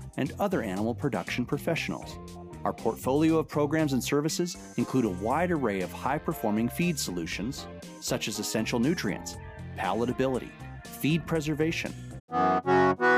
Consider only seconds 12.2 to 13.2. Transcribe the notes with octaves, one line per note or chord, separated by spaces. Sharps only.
F#2 E3 B3
F#2 C#3 F#3 C#4 F#4
E3 B3 F#4 B4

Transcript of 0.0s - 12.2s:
and other animal production professionals. Our portfolio of programs and services include a wide array of high performing feed solutions, such as essential nutrients palatability, feed preservation,